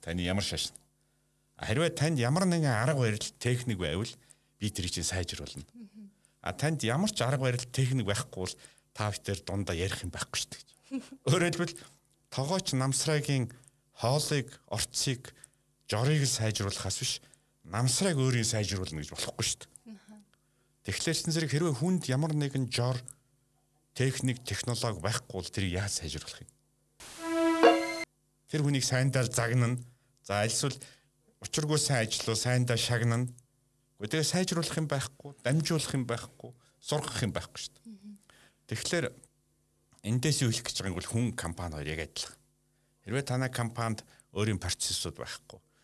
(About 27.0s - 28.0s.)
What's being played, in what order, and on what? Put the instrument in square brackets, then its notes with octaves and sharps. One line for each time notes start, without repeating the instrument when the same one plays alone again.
[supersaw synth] E4
[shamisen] A#4 C#5 F5 [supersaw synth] C7